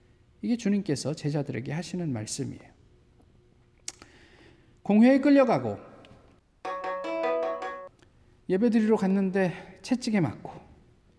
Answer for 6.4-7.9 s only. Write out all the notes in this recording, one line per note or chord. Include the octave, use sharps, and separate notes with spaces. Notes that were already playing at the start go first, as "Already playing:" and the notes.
F#3
F#3
E4
B3
F#3
F#3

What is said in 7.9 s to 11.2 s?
예배 드리러 갔는데 채찍에 맞고